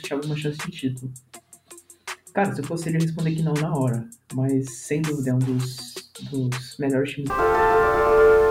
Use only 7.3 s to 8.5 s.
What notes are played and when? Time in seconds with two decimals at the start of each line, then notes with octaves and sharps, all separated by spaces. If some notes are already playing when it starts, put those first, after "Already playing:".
Already playing: G4 C5
7.38 F4 A4
7.54 F4 A4
7.70 F4 A4
7.82 A4 D5
7.94 F4 A4
8.05 F4 A4
8.17 F4 A4